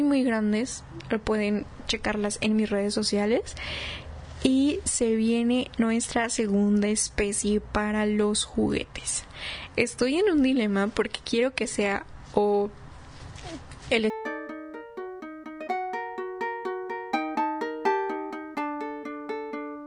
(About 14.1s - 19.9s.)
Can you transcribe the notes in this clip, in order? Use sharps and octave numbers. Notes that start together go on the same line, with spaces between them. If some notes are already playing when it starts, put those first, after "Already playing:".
Already playing: A4
D#4 D5
D#4
A#4
F#4
D#4
D#4
D#5
F#4 F#5
A#4
F#4
A#4
F#4
A#4
D#4 G5
D#4 A5
A#4
G4 A5
D#4
D#4
D4 A5
A4
D4
A4
D4